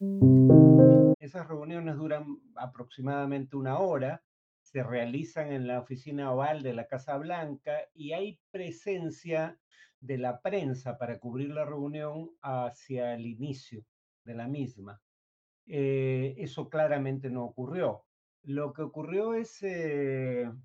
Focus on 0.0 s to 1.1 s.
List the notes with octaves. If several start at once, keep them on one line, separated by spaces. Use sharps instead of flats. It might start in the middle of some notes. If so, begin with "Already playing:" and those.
Already playing: G3
C3
D#3
C4